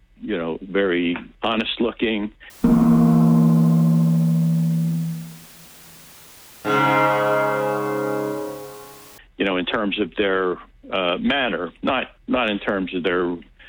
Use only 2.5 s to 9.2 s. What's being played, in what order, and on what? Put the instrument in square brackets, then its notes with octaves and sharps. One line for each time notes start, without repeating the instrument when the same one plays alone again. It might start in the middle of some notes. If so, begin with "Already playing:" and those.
[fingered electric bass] E3 A#3 B3
[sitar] G#2 C#3